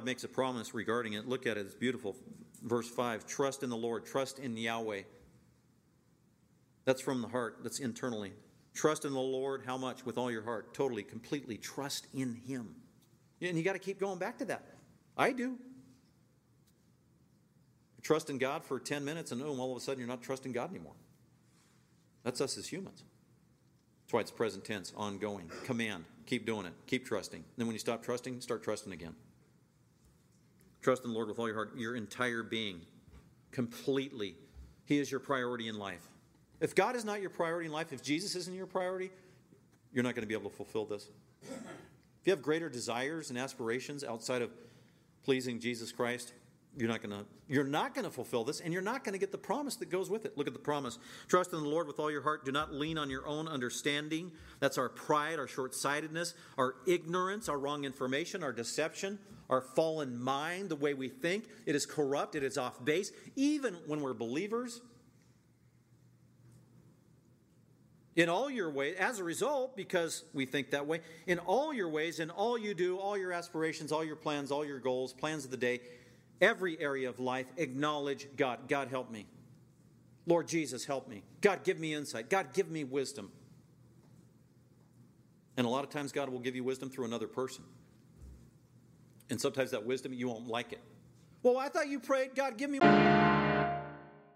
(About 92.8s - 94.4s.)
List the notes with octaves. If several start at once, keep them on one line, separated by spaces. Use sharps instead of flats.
D#2 D3 G#3 D4 F4 F5
F5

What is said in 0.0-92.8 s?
makes a promise regarding it. Look at it, it's beautiful. Verse 5 Trust in the Lord, trust in Yahweh. That's from the heart, that's internally. Trust in the Lord, how much? With all your heart, totally, completely. Trust in Him. And you got to keep going back to that. I do. Trust in God for 10 minutes, and oh, all of a sudden you're not trusting God anymore. That's us as humans. That's why it's present tense, ongoing. Command. Keep doing it. Keep trusting. Then when you stop trusting, start trusting again. Trust in the Lord with all your heart, your entire being, completely. He is your priority in life. If God is not your priority in life, if Jesus isn't your priority, you're not going to be able to fulfill this. If you have greater desires and aspirations outside of pleasing Jesus Christ, you're not going to you're not going to fulfill this and you're not going to get the promise that goes with it. Look at the promise. Trust in the lord with all your heart. Do not lean on your own understanding. That's our pride our short-sightedness our ignorance our wrong information our deception our fallen mind the way we think. It is corrupt. It is off base. Even when we're believers in all your ways, as a result, because we think that way, in all your ways, in all you do, all your aspirations, all your plans, all your goals, plans of the day, every area of life, acknowledge God. God, help me. Lord Jesus, help me. God, give me insight. God, give me wisdom. And a lot of times, God will give you wisdom through another person. And sometimes that wisdom, you won't like it. Well, I thought you prayed, God, give me